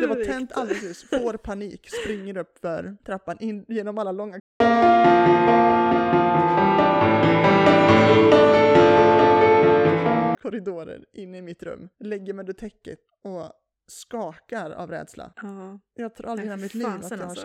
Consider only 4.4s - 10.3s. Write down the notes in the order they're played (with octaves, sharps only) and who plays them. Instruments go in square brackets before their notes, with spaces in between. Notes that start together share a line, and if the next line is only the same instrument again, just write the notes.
[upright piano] A#3
F4
F3
F3
A#3
F4
F3
F3
E3
G3
D4
A2
E3
G3
D4
A2
A3
D4
A4
F3
A3
D4
A4
F3
E3
A#3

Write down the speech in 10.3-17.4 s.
korridorer, in i mitt rum, lägger mig under täcket och skakar av rädsla. Ja. Jag tror aldrig i mitt liv att jag har alltså.